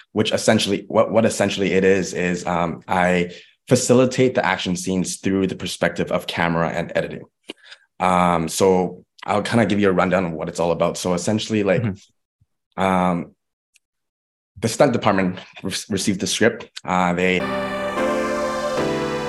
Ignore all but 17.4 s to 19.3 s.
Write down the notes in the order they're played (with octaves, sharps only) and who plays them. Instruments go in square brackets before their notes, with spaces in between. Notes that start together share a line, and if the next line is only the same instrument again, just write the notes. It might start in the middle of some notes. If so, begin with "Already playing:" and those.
Already playing: [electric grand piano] E2 B2 G3 C4 [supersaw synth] D5
[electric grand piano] D2 D3 A3 C4 F4 [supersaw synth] C5
[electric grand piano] E2 D3 A3 E4 G4 [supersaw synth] B4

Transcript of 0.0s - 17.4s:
which essentially what what essentially it is is um, I facilitate the action scenes through the perspective of camera and editing. Um, so I'll kind of give you a rundown of what it's all about. So essentially, like, mm-hmm. um, the stunt department re- received the script. Uh, they